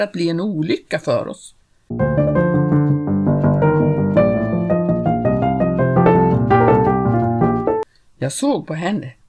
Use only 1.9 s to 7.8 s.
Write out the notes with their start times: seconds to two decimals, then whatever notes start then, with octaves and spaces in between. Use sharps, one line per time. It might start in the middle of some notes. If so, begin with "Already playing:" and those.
Already playing: A#1
1.99 D2 C5
2.17 D3 D5
2.27 D5
2.35 F3 C5
2.54 D3
2.72 D3
2.90 D3
3.07 G2
3.27 G1
3.44 G1
3.62 D#3 A#4
3.80 G1
3.98 G2
4.16 A#1 D5
4.35 A2
4.53 F3
4.70 F3 D#5
4.89 A#1 D#5
5.06 A#1 F5
5.25 C2 D#5
5.42 C2 F5
5.60 F3 D#5
5.79 C3 C5
5.96 F3 G4
6.06 A4
6.14 C2
6.32 A#2
6.50 A#2 G4
6.60 A#4
6.68 C2 A4
6.86 C2 G4
7.05 A#2
7.13 F4
7.22 A#2
7.41 A#1 G4
7.67 A4